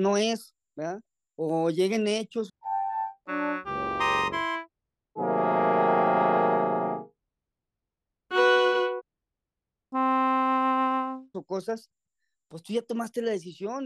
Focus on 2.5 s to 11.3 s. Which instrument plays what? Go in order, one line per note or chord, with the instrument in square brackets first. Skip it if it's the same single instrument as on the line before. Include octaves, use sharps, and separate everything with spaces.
[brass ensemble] G5 A5
[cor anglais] F#3 [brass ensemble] D4
[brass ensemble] F#1 C#2 [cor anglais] G4
[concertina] A#5 C6 D#6
[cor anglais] E4 [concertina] C6
[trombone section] C3 D#3 F#3 A3 A#3 G#4
[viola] F#4 B4
[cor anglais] C4